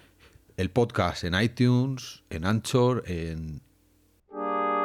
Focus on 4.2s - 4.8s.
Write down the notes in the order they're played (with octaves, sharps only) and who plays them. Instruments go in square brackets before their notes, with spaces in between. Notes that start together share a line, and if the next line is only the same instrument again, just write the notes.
[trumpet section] G3 A#3 D4 G4 G#4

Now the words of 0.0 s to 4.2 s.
El podcast en iTunes, en Anchor, en